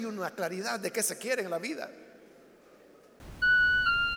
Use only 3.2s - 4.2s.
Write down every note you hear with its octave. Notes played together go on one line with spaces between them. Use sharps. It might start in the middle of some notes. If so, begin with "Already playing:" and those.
F#6
F6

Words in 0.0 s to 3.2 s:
una claridad de qué se quiere en la vida.